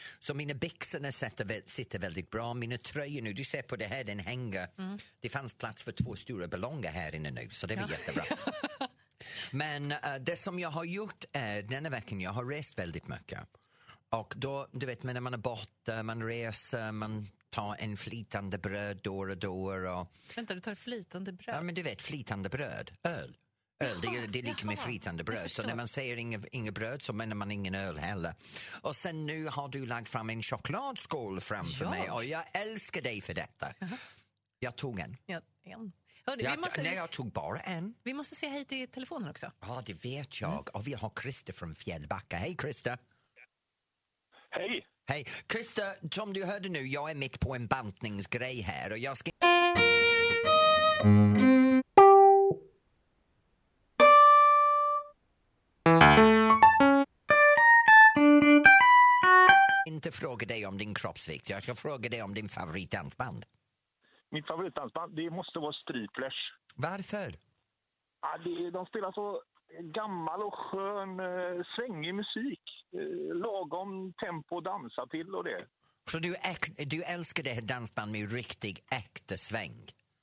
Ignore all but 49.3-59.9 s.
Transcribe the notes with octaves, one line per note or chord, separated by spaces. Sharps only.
F4
A#4
D#5
G#2
C4
G4
D5
E3
D2
A3
C#6
A5
C#4
D5
A#5
A5
D4
D4
G5
B5
F#4
G5
G5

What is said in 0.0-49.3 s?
Så mina byxorna sitter, vä- sitter väldigt bra. Mina tröjor nu, du ser på det här, den hänger. Mm. Det fanns plats för två stora ballonger här inne nu, så det var jättebra. Men eh, det som jag har gjort är, denna veckan, jag har rest väldigt mycket. Och då, du vet, när man är borta, man reser, man tar en flytande bröd då och då. Och, Vänta, du tar flytande bröd. ja, men du vet, flytande bröd, öl. Öl, det, är- det är lika med flytande jag bröd. Så när man säger inget, inget bröd så menar man ingen öl heller. Och sen nu har du lagt fram en chokladskål framför Ja. mig och jag älskar dig för detta. Jag tog en. Ja, en. Vi, Jag, måste, nej, jag tog bara en. vi måste säga hej till telefonen också. Ja, det vet jag. Och vi har Christer från Fjällbacka. Hej, Christer! Hej! Hej! Christer, som du hörde nu, jag är mitt på en bantningsgrej här och jag ska